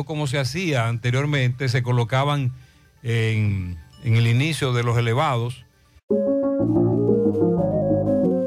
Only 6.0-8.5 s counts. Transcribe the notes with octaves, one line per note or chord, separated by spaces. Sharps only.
G#3 C#5
C#4
C#4
A#1
D#4
A#1 F4
F#4
A#1
G#4
G#3 A#4
G#2
A#4
F3
G#1 C#5
G#1 D#5
C#5
G#2
C4 C#5
F#3 A#4
C5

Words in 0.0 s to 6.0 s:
como se hacía anteriormente, se colocaban en, en el inicio de los elevados